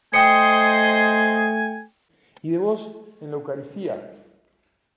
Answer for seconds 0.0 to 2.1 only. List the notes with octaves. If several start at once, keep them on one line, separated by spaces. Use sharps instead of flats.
A3 C5 D#5 G5 G#5 C#7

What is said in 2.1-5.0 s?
y de vos en la Eucaristía.